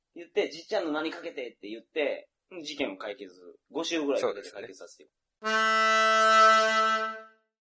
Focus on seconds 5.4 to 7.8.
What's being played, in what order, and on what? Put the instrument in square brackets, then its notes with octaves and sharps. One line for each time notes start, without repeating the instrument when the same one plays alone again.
[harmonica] A3 E5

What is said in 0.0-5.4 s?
言って、じっちゃんの何かけてって言って、事件を解決、5週ぐらいで解決させていく。